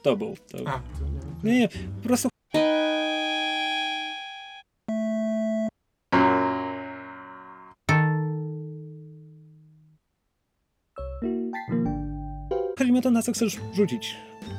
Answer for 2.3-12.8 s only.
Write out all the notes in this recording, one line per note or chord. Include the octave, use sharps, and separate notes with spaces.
D#4 B4 D#5 G5 G#5
A3 E5
F#2 A#2 F#3
D#3 A4
C2 C#5 E6
A#3 E4 F#4
G5 A5 A6 B6 C7
B2 D#3 F3 A#3
G#1 D3 D4 G5
F#4 G4 B4 C5 F5 G5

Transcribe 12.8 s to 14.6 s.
chodzi mi o to, na co chcesz rzucić.